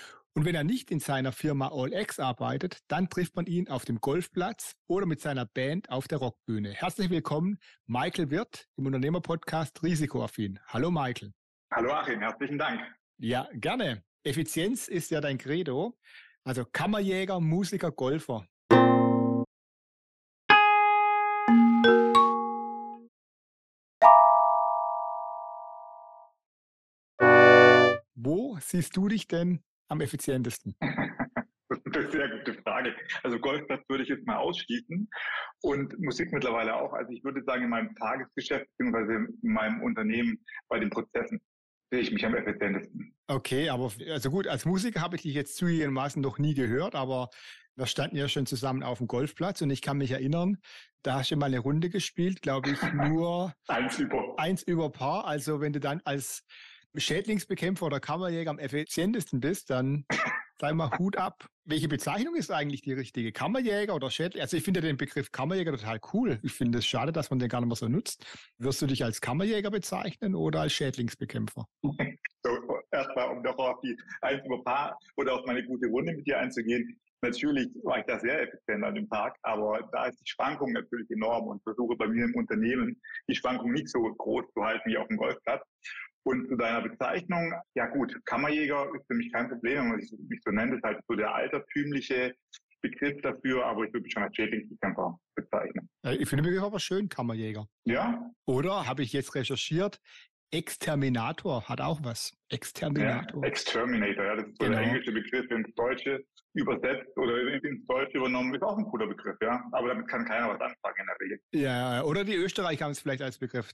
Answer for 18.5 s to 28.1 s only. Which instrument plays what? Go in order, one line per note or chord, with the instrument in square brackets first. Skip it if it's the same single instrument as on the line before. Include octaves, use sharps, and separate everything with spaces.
[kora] A#2 C4
[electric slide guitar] G#4
[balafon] A#3
F#4 A#4
C#6
[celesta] E5 F5 G#5 A#5 B5 D6
[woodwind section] G2 B2 [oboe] F#4 [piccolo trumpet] D5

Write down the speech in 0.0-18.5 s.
Und wenn er nicht in seiner Firma All X arbeitet, dann trifft man ihn auf dem Golfplatz oder mit seiner Band auf der Rockbühne. Herzlich willkommen, Michael Wirth im Unternehmerpodcast Risikoaffin. Hallo Michael. Hallo Achim, herzlichen Dank. Ja, gerne. Effizienz ist ja dein Credo. Also Kammerjäger, Musiker, Golfer.